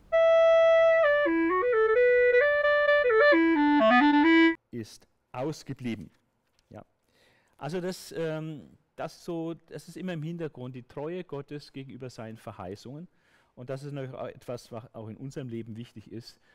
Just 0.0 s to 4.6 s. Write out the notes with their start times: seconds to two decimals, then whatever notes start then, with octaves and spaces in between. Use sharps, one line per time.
0.13 E5
1.04 D5
1.27 E4
1.50 F#4
1.63 B4
1.73 A4
1.88 A4
1.96 B4
2.33 B4
2.41 D5
2.64 D5
2.88 D5
3.04 B4
3.10 A4
3.21 D5
3.33 E4
3.55 D4
3.80 A3
3.91 B3
4.01 D4
4.13 D4
4.24 E4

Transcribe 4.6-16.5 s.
ist ausgeblieben. Ja. Also das, ähm, das, so, das ist immer im Hintergrund, die Treue Gottes gegenüber seinen Verheißungen. Und das ist natürlich auch etwas, was auch in unserem Leben wichtig ist,